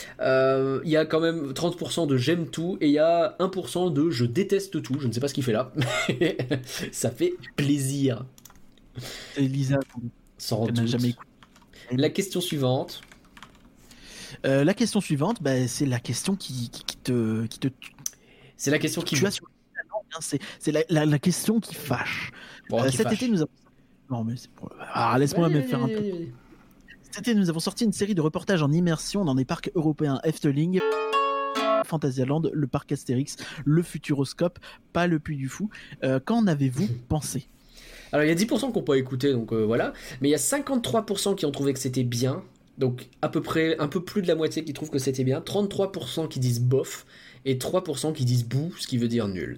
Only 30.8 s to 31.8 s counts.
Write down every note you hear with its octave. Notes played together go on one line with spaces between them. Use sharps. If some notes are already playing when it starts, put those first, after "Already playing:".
Already playing: C#4 A4
D#5
C#5
A3 C#4 F4